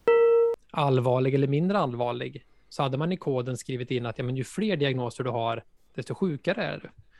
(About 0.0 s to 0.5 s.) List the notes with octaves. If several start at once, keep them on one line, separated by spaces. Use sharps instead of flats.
A#4